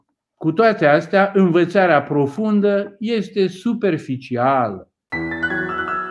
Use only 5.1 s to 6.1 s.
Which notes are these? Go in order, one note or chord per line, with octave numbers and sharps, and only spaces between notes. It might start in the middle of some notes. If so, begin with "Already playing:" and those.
E2 B6
A6
F#6
F#3 G#6
E6
F#6
E6